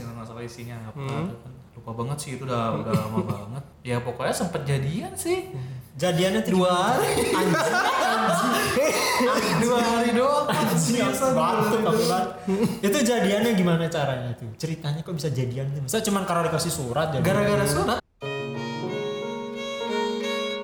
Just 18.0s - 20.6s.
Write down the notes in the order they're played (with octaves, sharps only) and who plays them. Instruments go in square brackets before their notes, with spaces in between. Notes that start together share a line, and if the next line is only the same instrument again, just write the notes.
[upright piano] C#3 [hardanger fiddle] D#5
[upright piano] A#2
[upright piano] A#2 [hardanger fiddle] A#4
[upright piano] D#3
F#3
[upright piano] G#3 [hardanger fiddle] C#5
[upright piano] A#3
[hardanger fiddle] C#5
[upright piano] A#3
[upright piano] G#3 [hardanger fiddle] A#4
[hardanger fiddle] C#5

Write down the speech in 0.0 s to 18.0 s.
dengan masalah isinya apa. Hmm. Lupa banget sih itu udah udah lama banget. Ya pokoknya sempet jadian sih. Jadiannya dua hari. Anjing. Dua hari doang. Anjing. Batuk kan. Itu jadiannya gimana caranya tuh? Ceritanya kok bisa jadian tuh? Masa cuma karena dikasih surat jadi? Gara-gara surat